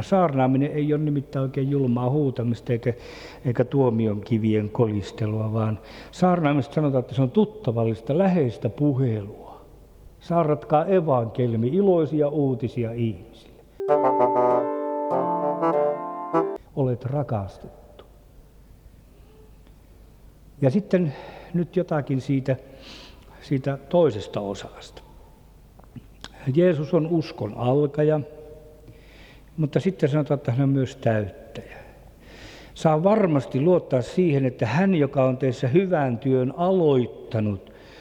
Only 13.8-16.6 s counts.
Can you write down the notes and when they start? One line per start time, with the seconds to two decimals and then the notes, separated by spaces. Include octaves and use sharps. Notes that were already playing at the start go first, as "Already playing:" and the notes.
Already playing: G4
13.88 D3 B3 D4 A4
14.03 C3
14.19 B2
14.35 B2
14.49 B3 D4 A4 C5
15.10 C3 F3 A3 E4 A4
15.41 D3
15.62 E3
15.72 D3 C4 F4 C5 F5
16.33 E3 A3 E4 G4 D5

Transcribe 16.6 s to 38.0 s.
Olet rakastettu. Ja sitten nyt jotakin siitä, siitä toisesta osasta. Jeesus on uskon alkaja, mutta sitten sanotaan, että hän on myös täyttäjä. Saa varmasti luottaa siihen, että hän, joka on teissä hyvän työn aloittanut,